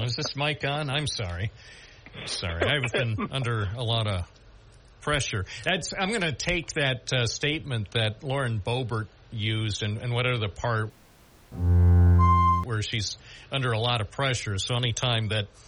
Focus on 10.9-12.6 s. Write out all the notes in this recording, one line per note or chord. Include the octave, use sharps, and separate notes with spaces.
F2
C6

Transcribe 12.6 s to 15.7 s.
where she's under a lot of pressure. So anytime that